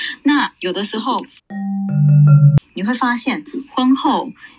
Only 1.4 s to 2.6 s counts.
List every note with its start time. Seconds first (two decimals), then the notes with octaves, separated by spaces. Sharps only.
1.50 G3
1.89 D3
2.09 D3
2.27 C#3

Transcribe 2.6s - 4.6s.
你会发现，婚后。